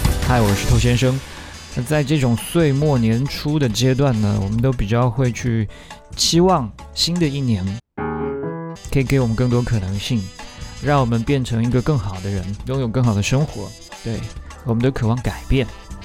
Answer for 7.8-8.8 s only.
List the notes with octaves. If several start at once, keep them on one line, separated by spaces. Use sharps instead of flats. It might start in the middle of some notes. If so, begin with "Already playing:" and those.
D#2 G#4
C#3
E3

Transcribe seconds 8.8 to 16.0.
可以给我们更多可能性，让我们变成一个更好的人，拥有更好的生活。对，我们都渴望改变。